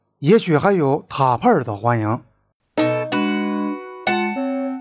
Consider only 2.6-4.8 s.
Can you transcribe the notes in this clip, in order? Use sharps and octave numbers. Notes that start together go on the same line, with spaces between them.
B2 D#4 A4
G#3 D4 F#4 B4
G#3 F4 F#5 A5
C4 C#5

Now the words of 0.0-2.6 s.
也许还有塔帕尔的欢迎。